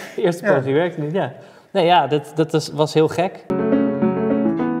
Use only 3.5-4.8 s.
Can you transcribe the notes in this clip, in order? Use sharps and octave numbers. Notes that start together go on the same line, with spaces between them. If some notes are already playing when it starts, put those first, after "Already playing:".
Already playing: C#3 F#3
A3
C#4
C#3
F#3
A3
C#4
E3
B3